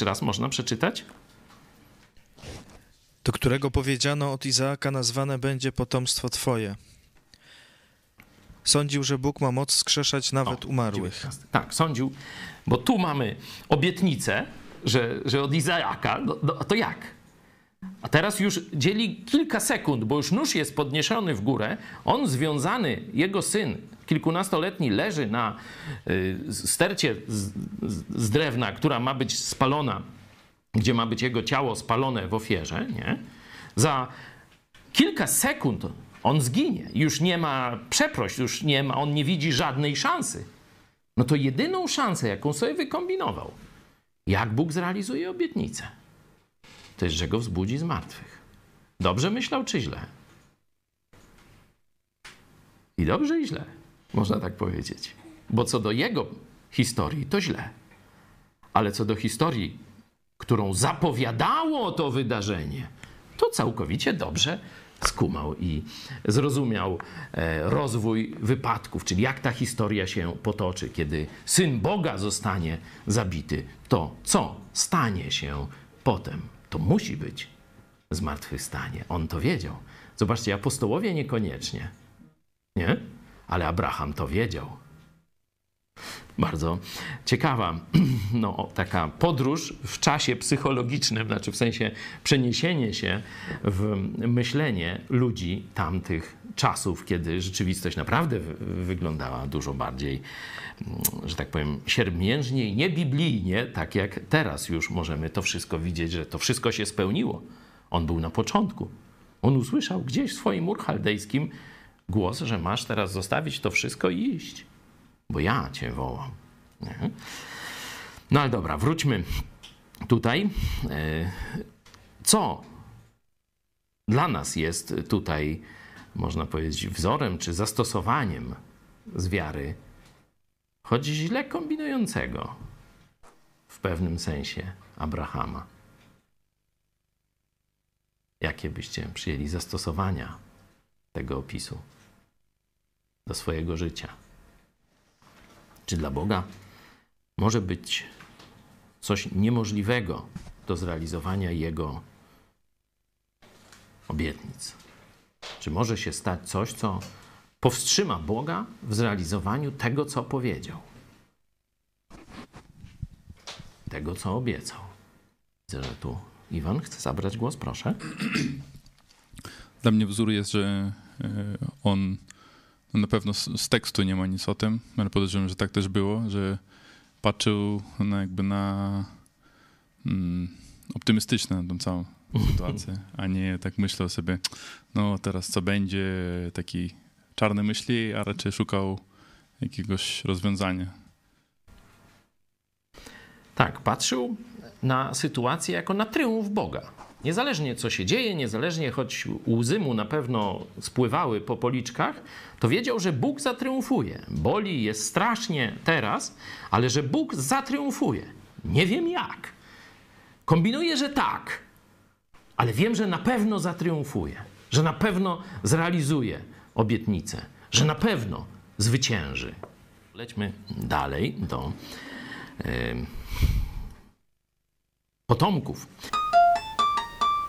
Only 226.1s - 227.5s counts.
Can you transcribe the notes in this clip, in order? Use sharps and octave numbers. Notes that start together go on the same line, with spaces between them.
D#6
F5
A5
D6
A#5
D6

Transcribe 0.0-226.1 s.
raz można przeczytać? Do którego powiedziano od Izaaka nazwane będzie potomstwo Twoje. Sądził, że Bóg ma moc skrzeszać nawet o, umarłych. 19. Tak, sądził, bo tu mamy obietnicę, że, że od Izaaka, no, no, to jak? A teraz już dzieli kilka sekund, bo już nóż jest podniesiony w górę. On związany, jego syn, kilkunastoletni, leży na y, stercie z, z drewna, która ma być spalona, gdzie ma być jego ciało spalone w ofierze. Nie? Za kilka sekund on zginie. Już nie ma przeproś, już nie ma, on nie widzi żadnej szansy. No to jedyną szansę, jaką sobie wykombinował, jak Bóg zrealizuje obietnicę to jest, że go wzbudzi z martwych. Dobrze myślał, czy źle? I dobrze, i źle, można tak powiedzieć. Bo co do jego historii, to źle. Ale co do historii, którą zapowiadało to wydarzenie, to całkowicie dobrze skumał i zrozumiał e, rozwój wypadków, czyli jak ta historia się potoczy, kiedy syn Boga zostanie zabity, to co stanie się potem to musi być zmartwychwstanie. On to wiedział. Zobaczcie, apostołowie niekoniecznie, nie? Ale Abraham to wiedział. Bardzo ciekawa no, taka podróż w czasie psychologicznym, znaczy w sensie przeniesienie się w myślenie ludzi tamtych czasów, kiedy rzeczywistość naprawdę wyglądała dużo bardziej, mm, że tak powiem, siermiężniej, nie biblijnie, tak jak teraz już możemy to wszystko widzieć, że to wszystko się spełniło. On był na początku. On usłyszał gdzieś w swoim ur chaldejskim głos, że masz teraz zostawić to wszystko i iść, bo ja cię wołam. Nie? No ale dobra, wróćmy tutaj. E, co dla nas jest tutaj można powiedzieć, wzorem czy zastosowaniem z wiary, choć źle kombinującego w pewnym sensie Abrahama. Jakie byście przyjęli zastosowania tego opisu do swojego życia? Czy dla Boga może być coś niemożliwego do zrealizowania Jego obietnic? Czy może się stać coś, co powstrzyma Boga w zrealizowaniu tego, co powiedział? Tego, co obiecał. Widzę, że tu Iwan chce zabrać głos, proszę. Dla mnie wzór jest, że e, on no na pewno z tekstu nie ma nic o tym, ale podejrzewam, że tak też było, że patrzył na jakby na mm, optymistyczne na tą całą sytuację, a nie tak myślał sobie, no teraz co będzie, taki czarny myśli, a raczej szukał jakiegoś rozwiązania. Tak, patrzył na sytuację jako na tryumf Boga. Niezależnie co się dzieje, niezależnie choć łzy mu na pewno spływały po policzkach, to wiedział, że Bóg zatriumfuje. Boli jest strasznie teraz, ale że Bóg zatriumfuje. Nie wiem jak. Kombinuję, że tak, ale wiem, że na pewno zatriumfuje, że na pewno zrealizuje obietnicę, że na pewno zwycięży. Lećmy dalej do potomków.